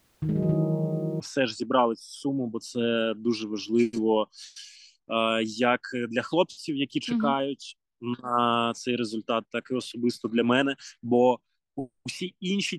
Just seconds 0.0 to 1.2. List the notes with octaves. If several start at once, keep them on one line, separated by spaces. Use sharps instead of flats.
D#3
G#3
F#3
E3
D#3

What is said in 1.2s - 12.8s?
все ж зібрали цю суму, бо це дуже важливо Е, як для хлопців, які чекають mm-hmm. на цей результат, так і особисто для мене. Бо усі інші